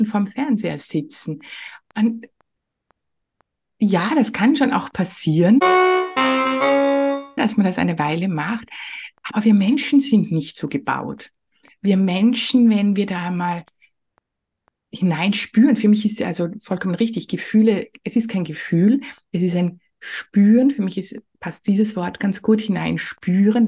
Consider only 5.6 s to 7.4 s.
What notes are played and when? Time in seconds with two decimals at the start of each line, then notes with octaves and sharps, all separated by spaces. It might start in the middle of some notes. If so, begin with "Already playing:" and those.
5.61 F#4
6.17 C4
6.45 C4
6.60 C#4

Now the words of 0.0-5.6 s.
und vorm Fernseher sitzen. Und ja, das kann schon auch passieren,